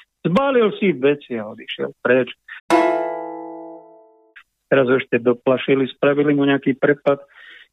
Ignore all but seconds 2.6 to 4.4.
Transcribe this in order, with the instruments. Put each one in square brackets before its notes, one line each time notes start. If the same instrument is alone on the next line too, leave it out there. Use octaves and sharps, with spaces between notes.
[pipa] E3 [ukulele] E4 F4 A4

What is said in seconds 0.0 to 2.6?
zbalil si veci a odišiel preč.